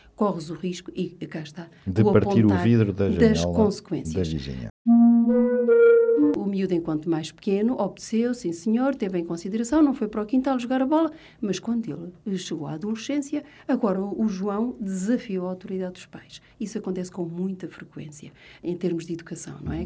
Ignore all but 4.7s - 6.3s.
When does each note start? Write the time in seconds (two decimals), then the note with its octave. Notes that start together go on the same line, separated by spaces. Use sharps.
4.86 A#3
5.28 B4
5.67 A#4
6.17 D4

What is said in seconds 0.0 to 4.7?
corres o risco, e cá está, De o partir o vidro da das janela consequências. Vizinha.